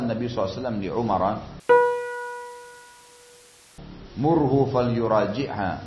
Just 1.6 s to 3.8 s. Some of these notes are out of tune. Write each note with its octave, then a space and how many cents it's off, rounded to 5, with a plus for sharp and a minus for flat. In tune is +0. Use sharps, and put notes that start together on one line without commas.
B4 -30